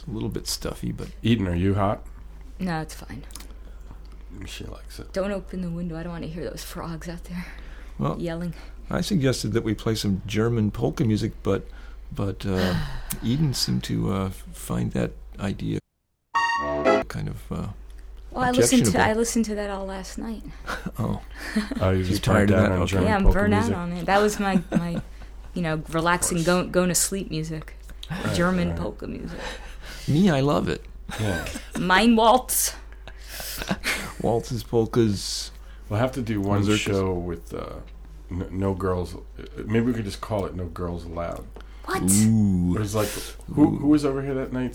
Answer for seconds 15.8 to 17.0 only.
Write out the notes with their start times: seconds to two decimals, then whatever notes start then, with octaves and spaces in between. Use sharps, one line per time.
16.35 A#5 C#6
16.56 D2
16.85 G#2 C4 F4 G#4 E5